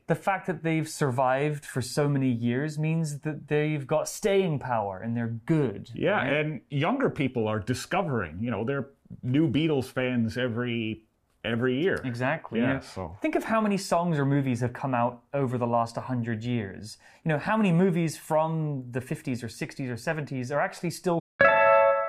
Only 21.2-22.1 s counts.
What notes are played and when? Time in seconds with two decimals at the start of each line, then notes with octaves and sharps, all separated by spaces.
21.41 C#5
21.45 E5
21.48 A5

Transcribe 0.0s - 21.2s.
The fact that they've survived for so many years means that they've got staying power and they're good. Yeah, right? and younger people are discovering, you know, they're new Beatles fans every every year. Exactly. Yeah, you know, so- Think of how many songs or movies have come out over the last 100 years. You know, how many movies from the 50s or 60s or 70s are actually still